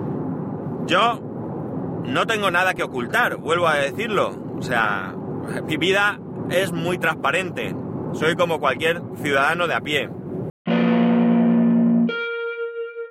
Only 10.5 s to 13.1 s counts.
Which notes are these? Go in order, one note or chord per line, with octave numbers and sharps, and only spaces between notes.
F3 F#3 A#3 B4 D5
A#4